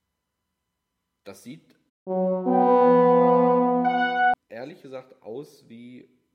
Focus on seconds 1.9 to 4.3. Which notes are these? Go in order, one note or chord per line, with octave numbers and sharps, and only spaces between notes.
F#3
B3 A4 G5
F3
F#5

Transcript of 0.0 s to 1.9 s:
das sieht